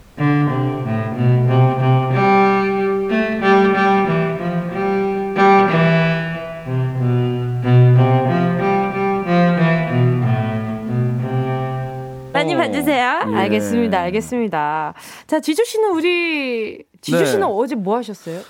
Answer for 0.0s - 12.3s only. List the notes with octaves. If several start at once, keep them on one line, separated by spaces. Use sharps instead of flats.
D3
C3
A2
B2
C3
C3
G3
A3
G3
G3
E3
F3
G3
G3
E3
C3
B2
B2
C3
F3
G3
G3
F3
E3
B2
A2
B2
C3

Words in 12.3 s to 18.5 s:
많이 봐주세요. 예. 알겠습니다, 알겠습니다. 자, 지조 씨는 우리 지조 네. 씨는 어제 뭐 하셨어요?